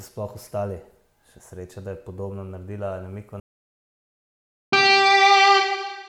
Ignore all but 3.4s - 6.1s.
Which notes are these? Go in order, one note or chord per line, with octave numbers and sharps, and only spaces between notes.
G4